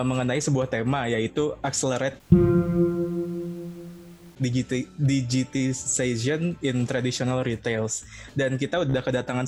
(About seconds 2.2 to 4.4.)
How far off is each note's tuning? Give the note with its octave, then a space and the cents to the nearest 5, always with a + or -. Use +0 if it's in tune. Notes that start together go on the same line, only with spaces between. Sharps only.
F3 -25